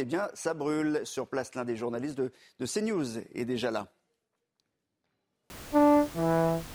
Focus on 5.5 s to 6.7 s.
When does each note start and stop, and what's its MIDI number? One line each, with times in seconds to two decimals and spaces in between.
5.72 6.01 62
6.15 6.55 52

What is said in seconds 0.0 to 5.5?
eh bien, ça brûle. Sur place, l'un des journalistes de, CNews est déjà là.